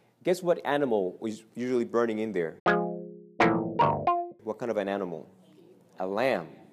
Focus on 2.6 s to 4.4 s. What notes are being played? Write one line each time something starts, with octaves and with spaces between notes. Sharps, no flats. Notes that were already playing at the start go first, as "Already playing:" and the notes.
F3 G#3
B1 A2 E3 F3 A#3
G1 D2 A#4
F4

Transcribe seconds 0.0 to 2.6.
Guess what animal was usually burning in there?